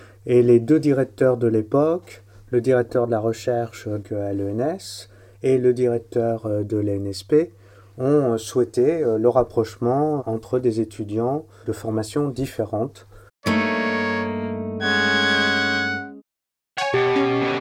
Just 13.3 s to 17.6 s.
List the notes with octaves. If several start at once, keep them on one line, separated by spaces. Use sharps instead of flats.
G2 A3 A#3 D#4 C#5
G#3 C#4 F#5 G#6
C#5 F#5 G#5
B2 G4
C#4
B2 D3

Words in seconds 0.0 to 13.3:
et les deux directeurs de l'époque, le directeur de la recherche à l'ENS et le directeur euh, de l'NSP ont euh, souhaité euh, le rapprochement entre des étudiants de formations différentes